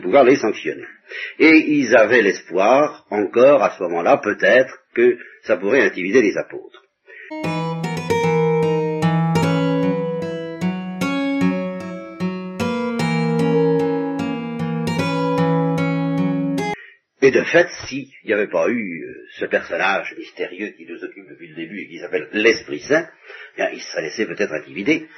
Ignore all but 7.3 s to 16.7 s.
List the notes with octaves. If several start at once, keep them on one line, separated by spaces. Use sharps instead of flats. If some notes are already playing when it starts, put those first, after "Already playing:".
Already playing: D#4
E3 B4
B3 A#4
B4
A#4
E3
D#4
E3
A#4
C#4 B4
F#3
E4
F#3
C#4 C#5
F#3
E4
F#3
A#3 B4
E3 A#4
C#4
E3
A#3
E3
A#4
C#4 B4
E3
C#4
F#3
E4 G#4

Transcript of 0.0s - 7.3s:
pouvoir les sanctionner. Et ils avaient l'espoir, encore à ce moment-là, peut-être, que ça pourrait intimider les apôtres.